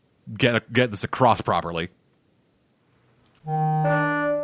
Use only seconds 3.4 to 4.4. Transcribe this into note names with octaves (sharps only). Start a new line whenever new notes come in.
D#3
D4